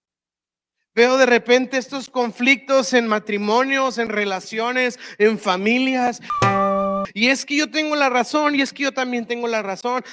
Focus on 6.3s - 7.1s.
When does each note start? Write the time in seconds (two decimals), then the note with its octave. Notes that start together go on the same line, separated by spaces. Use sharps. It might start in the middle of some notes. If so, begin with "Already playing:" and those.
Already playing: D6
6.42 G3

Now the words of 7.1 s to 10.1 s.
Y es que yo tengo la razón, y es que yo también tengo la razón,